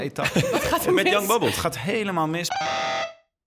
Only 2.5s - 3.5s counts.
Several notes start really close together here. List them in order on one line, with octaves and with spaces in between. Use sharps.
F#5 G5 D#5 E5